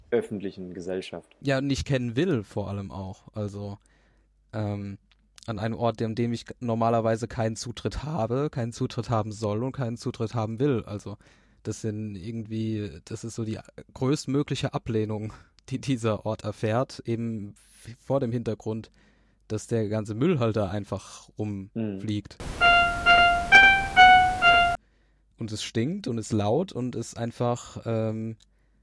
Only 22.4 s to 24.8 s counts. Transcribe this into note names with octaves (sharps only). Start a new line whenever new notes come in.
F5
F5
G5
F#5
F5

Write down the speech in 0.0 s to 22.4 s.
öffentlichen Gesellschaft. Ja, nicht kennen will vor allem auch. Also ähm, an einem Ort, an dem ich normalerweise keinen Zutritt habe, keinen Zutritt haben soll und keinen Zutritt haben will. Also das sind irgendwie, das ist so die größtmögliche Ablehnung, die dieser Ort erfährt, eben vor dem Hintergrund, dass der ganze Müll halt da einfach rumfliegt.